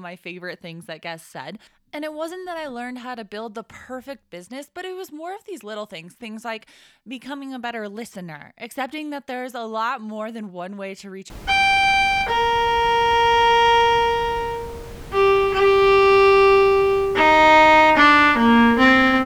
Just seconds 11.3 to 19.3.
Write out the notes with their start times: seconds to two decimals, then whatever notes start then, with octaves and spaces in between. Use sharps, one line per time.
11.48 G5
12.29 A#4
15.13 G4
15.53 G4
17.16 D#4
17.97 D4
18.37 A#3
18.78 C4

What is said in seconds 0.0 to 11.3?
my favorite things that guests said. And it wasn't that I learned how to build the perfect business, but it was more of these little things, things like becoming a better listener, accepting that there's a lot more than one way to reach